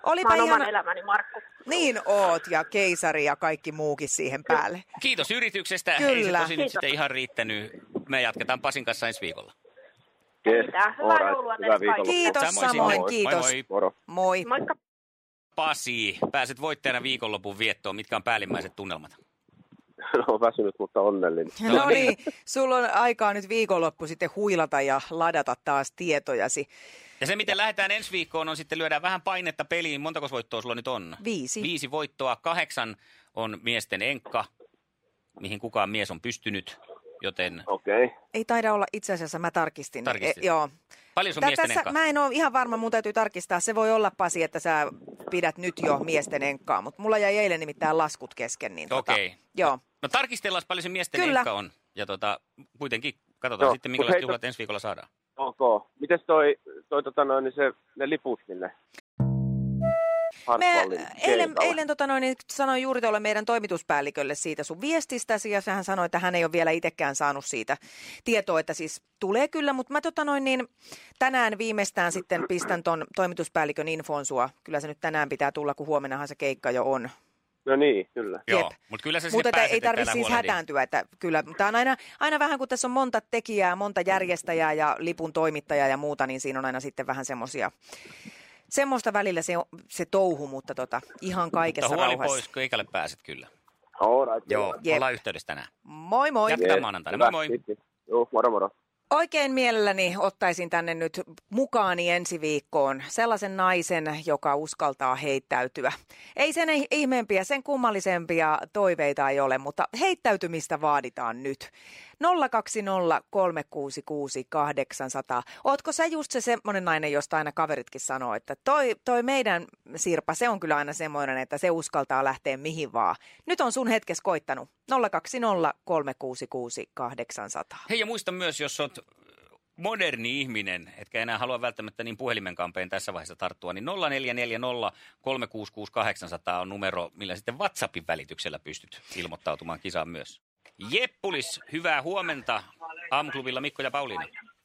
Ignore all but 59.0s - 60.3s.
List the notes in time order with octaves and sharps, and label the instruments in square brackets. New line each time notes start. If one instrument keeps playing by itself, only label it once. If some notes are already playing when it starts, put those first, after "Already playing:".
[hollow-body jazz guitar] C2
[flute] E5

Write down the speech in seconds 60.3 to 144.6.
Me eilen, eilen tota noin, niin sanoin juuri tuolle meidän toimituspäällikölle siitä sun viestistäsi ja hän sanoi, että hän ei ole vielä itsekään saanut siitä tietoa, että siis tulee kyllä, mutta mä tota noin, niin tänään viimeistään sitten pistän ton toimituspäällikön infoon sua. Kyllä se nyt tänään pitää tulla, kun huomennahan se keikka jo on. No niin, kyllä. Joo, Jep. mutta kyllä se Mutta ei tarvitse siis huolehdi. hätääntyä, että kyllä, tämä on aina, aina vähän, kun tässä on monta tekijää, monta järjestäjää ja lipun toimittajaa ja muuta, niin siinä on aina sitten vähän semmoisia, semmoista välillä se, se touhu, mutta tota, ihan kaikessa Mutta huoli rauhassa. pois, keikalle pääset kyllä. Alright. Joo, Jep. ollaan yhteydessä tänään. Moi moi! Jatketaan maanantaina. Moi moi. Joo, moro moro. Oikein mielelläni ottaisin tänne nyt mukaani ensi viikkoon sellaisen naisen, joka uskaltaa heittäytyä. Ei sen ihmeempiä, sen kummallisempia toiveita ei ole, mutta heittäytymistä vaaditaan nyt. 020366800. Ootko sä just se semmoinen nainen, josta aina kaveritkin sanoo, että toi, toi meidän Sirpa, se on kyllä aina semmoinen, että se uskaltaa lähteä mihin vaan. Nyt on sun hetkes koittanut. 020366800. Hei ja muista myös, jos oot moderni ihminen, etkä enää halua välttämättä niin puhelimen kampeen tässä vaiheessa tarttua, niin 0440 366 on numero, millä sitten WhatsAppin välityksellä pystyt ilmoittautumaan kisaan myös. Jeppulis, hyvää huomenta. Aamuklubilla Mikko ja Pauliina.